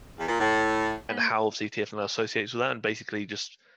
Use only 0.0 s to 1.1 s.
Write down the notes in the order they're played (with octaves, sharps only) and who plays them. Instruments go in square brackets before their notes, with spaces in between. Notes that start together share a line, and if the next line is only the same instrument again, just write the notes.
[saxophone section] E2
A#2
A2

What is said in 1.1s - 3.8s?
and how obviously TFNL associates with that, and basically just